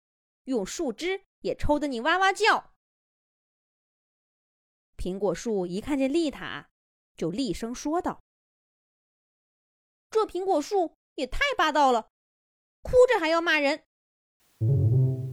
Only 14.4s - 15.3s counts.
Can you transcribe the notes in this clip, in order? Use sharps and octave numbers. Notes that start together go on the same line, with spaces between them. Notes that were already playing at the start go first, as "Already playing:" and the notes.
A2
C#3
F#2
A2
C3